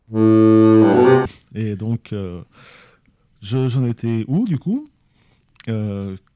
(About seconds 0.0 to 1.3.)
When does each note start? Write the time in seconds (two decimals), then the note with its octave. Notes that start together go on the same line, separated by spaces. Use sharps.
0.10 A2
0.82 G2
0.93 B2
1.05 C3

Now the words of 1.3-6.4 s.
Et donc, euh, je- j'en étais où du coup? Euh,